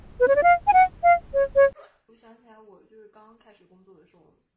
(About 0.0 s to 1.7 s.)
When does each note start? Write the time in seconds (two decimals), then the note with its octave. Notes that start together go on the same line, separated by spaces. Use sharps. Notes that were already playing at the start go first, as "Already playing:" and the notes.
0.20 B4
0.28 C#5
0.36 D5
0.43 F5
0.67 G#5
0.73 F#5
1.03 F5
1.34 C#5
1.56 C#5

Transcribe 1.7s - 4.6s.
我想起来，我就是刚刚开始工作的时候。